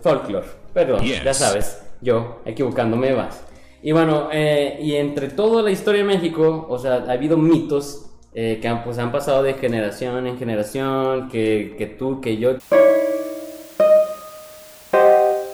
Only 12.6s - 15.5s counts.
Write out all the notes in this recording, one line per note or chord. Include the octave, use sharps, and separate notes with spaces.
D#4 E4 C#5 D5
D#5
G4 C5 D#5 F#5